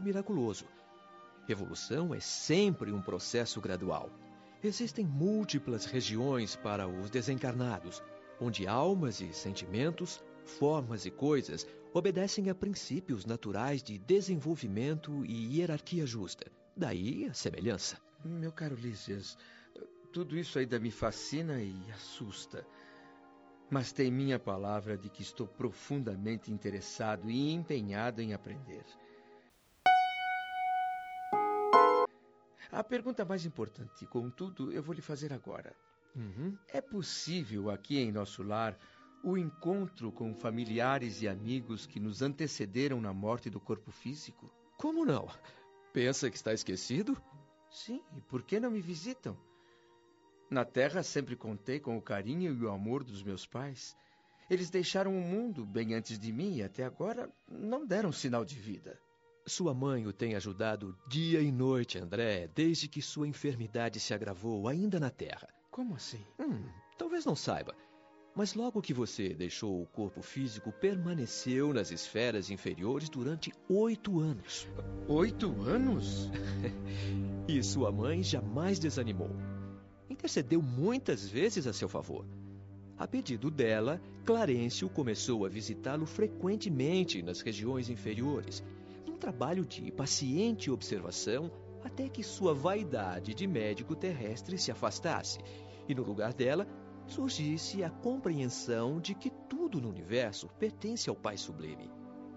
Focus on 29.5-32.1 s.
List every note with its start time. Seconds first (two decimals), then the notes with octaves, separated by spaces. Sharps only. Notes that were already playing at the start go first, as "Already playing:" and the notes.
29.86 F#5
31.33 G#4
31.73 A4 B4 F5 C6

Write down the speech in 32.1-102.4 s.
A pergunta mais importante, contudo, eu vou lhe fazer agora. Uhum. É possível aqui em nosso lar o encontro com familiares e amigos que nos antecederam na morte do corpo físico? Como não? Pensa que está esquecido? Sim, e por que não me visitam? Na terra sempre contei com o carinho e o amor dos meus pais. Eles deixaram o mundo bem antes de mim e até agora não deram sinal de vida. Sua mãe o tem ajudado dia e noite, André, desde que sua enfermidade se agravou ainda na terra. Como assim? Hum, talvez não saiba. Mas logo que você deixou o corpo físico, permaneceu nas esferas inferiores durante oito anos. Oito anos? e sua mãe jamais desanimou. Intercedeu muitas vezes a seu favor. A pedido dela, Clarencio começou a visitá-lo frequentemente nas regiões inferiores, num trabalho de paciente observação até que sua vaidade de médico terrestre se afastasse e, no lugar dela, surgisse a compreensão de que tudo no universo pertence ao Pai Sublime.